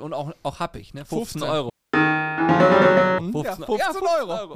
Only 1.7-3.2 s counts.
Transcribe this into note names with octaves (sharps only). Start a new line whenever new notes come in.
D#3
E3
F3
F#3
G3
F#3
F#3